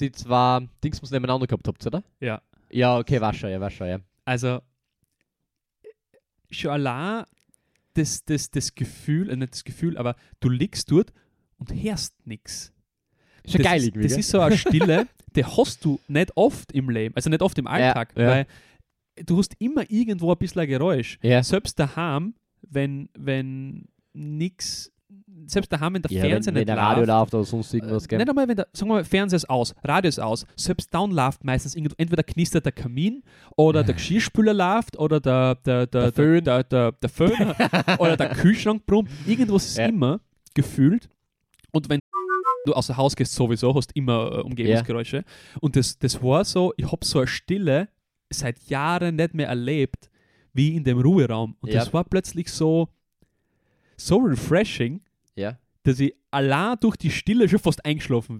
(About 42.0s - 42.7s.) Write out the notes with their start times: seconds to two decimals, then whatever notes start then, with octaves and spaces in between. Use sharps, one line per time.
42.13 F#4 B5 D6
42.29 D6 F#6
42.44 B4 C6 E6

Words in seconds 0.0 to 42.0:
die zwei Dings nebeneinander gehabt habt, oder? Ja, Ja, okay, war schon, ja, war schon, ja. also schon allein das, das, das Gefühl, äh, nicht das Gefühl, aber du liegst dort und hörst nichts. Ist schon das geil ist, irgendwie, Das ist so eine Stille, die hast du nicht oft im Leben, also nicht oft im Alltag, ja. weil du hast immer irgendwo ein bisschen ein Geräusch. Ja. Selbst daheim, wenn, wenn nix, selbst daheim, wenn der Ja, wenn, Fernseher wenn nicht der Radio läuft, läuft oder sonst irgendwas, gell? nicht einmal, wenn der, sagen wir mal, Fernseher ist aus, Radio ist aus, selbst dann läuft meistens irgendwo, entweder knistert der Kamin oder der Geschirrspüler läuft oder der, der, der, Der Föhn. der, der, der Föhn oder der Kühlschrank brummt. Irgendwas ist Ja. immer gefühlt. Und wenn